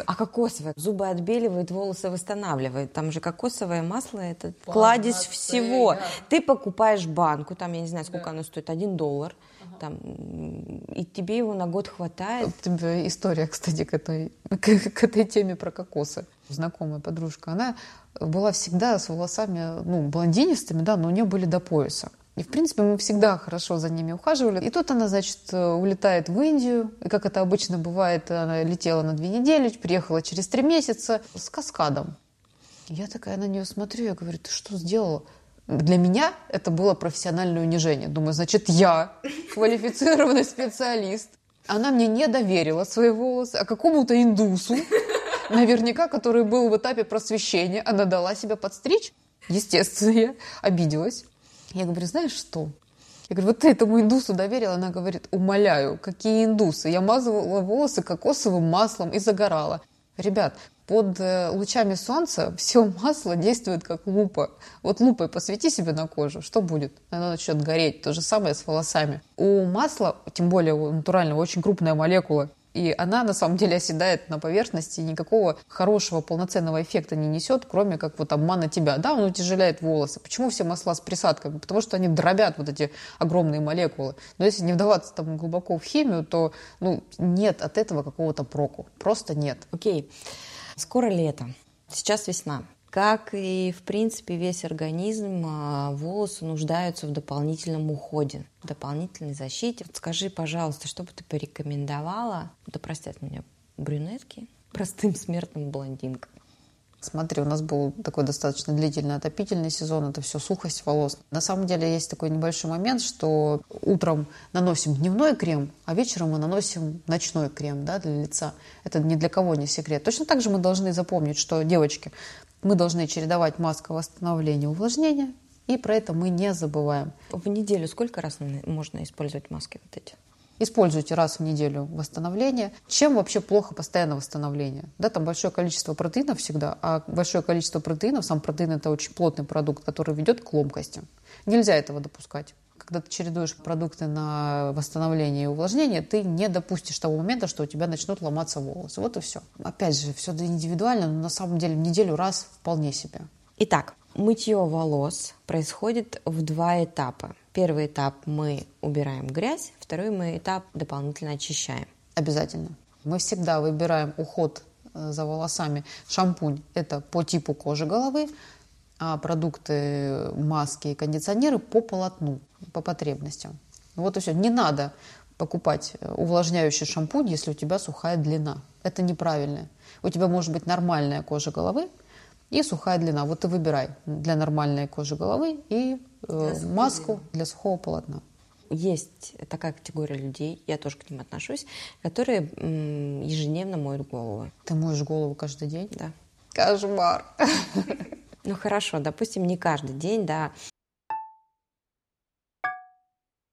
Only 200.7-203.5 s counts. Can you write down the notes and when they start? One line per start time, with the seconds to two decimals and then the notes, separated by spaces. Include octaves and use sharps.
201.10 A5
202.64 F#5 D6 G#6